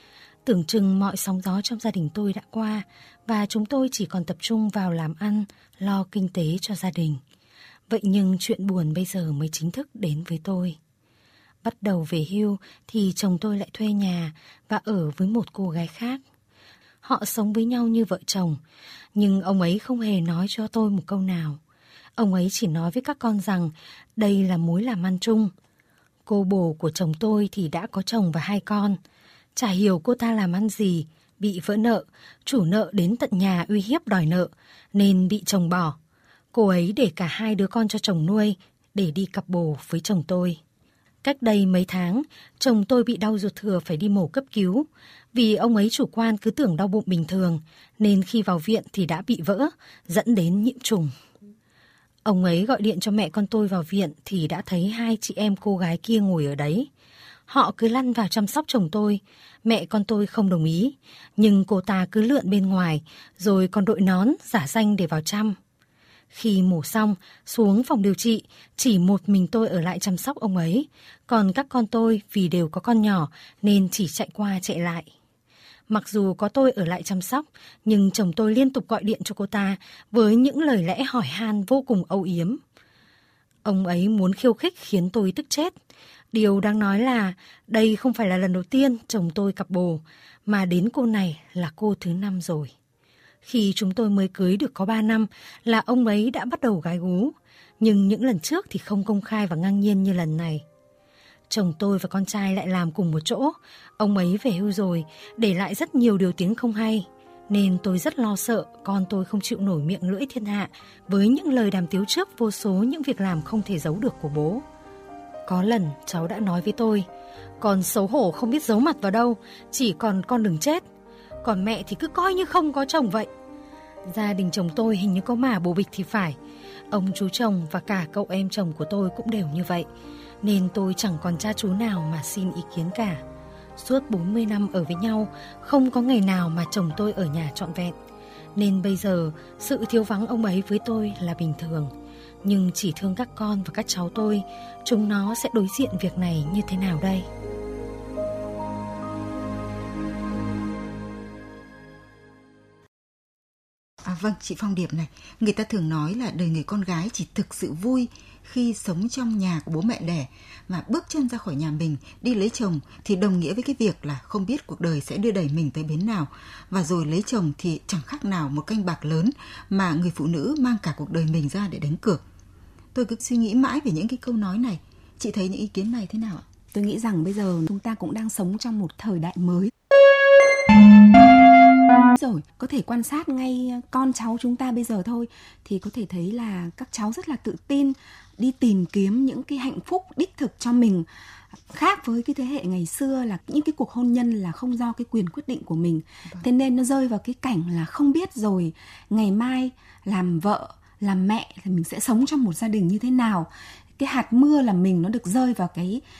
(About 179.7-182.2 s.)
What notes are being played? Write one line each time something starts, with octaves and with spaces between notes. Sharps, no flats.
C#5
C7
G#3 A5
C4 F5
B3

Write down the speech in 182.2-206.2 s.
rồi có thể quan sát ngay con cháu chúng ta bây giờ thôi thì có thể thấy là các cháu rất là tự tin đi tìm kiếm những cái hạnh phúc đích thực cho mình khác với cái thế hệ ngày xưa là những cái cuộc hôn nhân là không do cái quyền quyết định của mình vâng. thế nên nó rơi vào cái cảnh là không biết rồi ngày mai làm vợ làm mẹ thì mình sẽ sống trong một gia đình như thế nào cái hạt mưa là mình nó được rơi vào cái